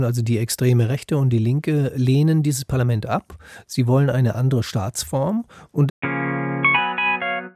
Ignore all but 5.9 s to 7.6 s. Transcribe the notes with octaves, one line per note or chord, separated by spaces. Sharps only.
C#3 F3 A#3 C#4
C#6
F#3 B3 G#5 B5
G#5 B5
C#5 F5